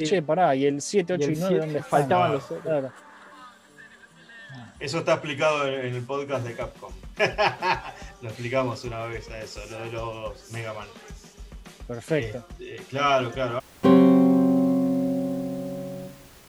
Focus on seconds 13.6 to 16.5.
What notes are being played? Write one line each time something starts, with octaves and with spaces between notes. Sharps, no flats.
C#3 F#3 C4 G4 C#5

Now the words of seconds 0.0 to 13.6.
Sí. Che, pará, y el 7, 8 Y y, el 9, siete, ¿dónde faltaban los otros. Claro. Eso está explicado en, el podcast de Capcom. lo explicamos una vez a eso, lo de los Mega Man. Perfecto. Eh, claro, claro.